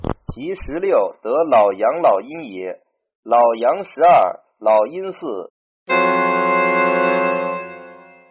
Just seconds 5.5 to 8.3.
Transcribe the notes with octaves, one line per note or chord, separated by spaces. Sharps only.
F2 F#3 C5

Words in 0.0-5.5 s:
其十六得老阳老阴也。老阳十二，老阴四，